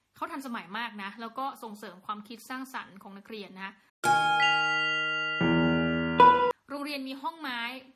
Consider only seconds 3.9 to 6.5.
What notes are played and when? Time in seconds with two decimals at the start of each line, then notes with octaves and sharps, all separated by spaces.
4.04 D#3 G#5 F6
4.40 B6 F7
5.41 E2
6.20 B4